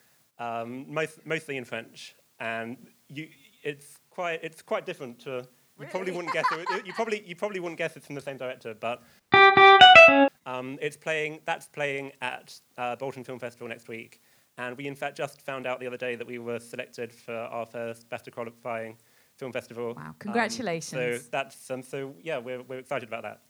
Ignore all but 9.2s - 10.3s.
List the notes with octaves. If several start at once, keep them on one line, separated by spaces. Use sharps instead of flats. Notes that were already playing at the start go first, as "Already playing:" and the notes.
G4
G4
F#5
E5
C#4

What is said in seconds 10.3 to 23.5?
um, it's playing. That's playing at uh, Bolton Film Festival next week, and we, in fact, just found out the other day that we were selected for our first BAFTA qualifying Film Festival. Wow, Um, congratulations. so that's um, so yeah, we're, we're excited about that.